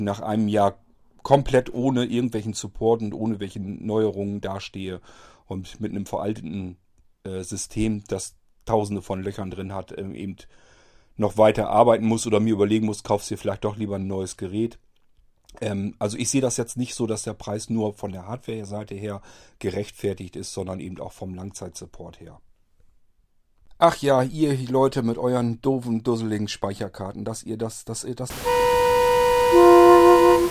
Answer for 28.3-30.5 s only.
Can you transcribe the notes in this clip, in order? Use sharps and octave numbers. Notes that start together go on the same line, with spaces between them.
B4 A#5
F4